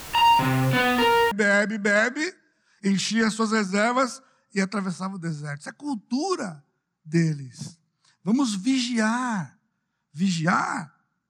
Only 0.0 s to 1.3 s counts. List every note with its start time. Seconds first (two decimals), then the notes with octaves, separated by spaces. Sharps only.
0.15 A#5
0.39 C3
0.73 B3
0.98 A#4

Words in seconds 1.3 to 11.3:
bebe, bebe, enchia suas reservas e atravessava o deserto. Isso é cultura deles. Vamos vigiar. Vigiar,